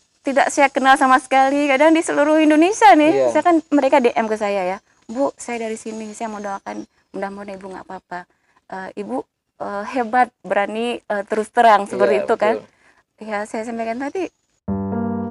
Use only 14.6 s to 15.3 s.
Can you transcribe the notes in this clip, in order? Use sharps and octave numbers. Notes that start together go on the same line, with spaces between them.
G2
A#3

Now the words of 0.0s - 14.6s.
tidak saya kenal sama sekali kadang di seluruh Indonesia nih yeah. saya kan mereka DM ke saya ya bu saya dari sini saya mau doakan mudah-mudahan ibu nggak apa-apa uh, ibu uh, hebat berani uh, terus terang seperti yeah, itu kan ya saya sampaikan tadi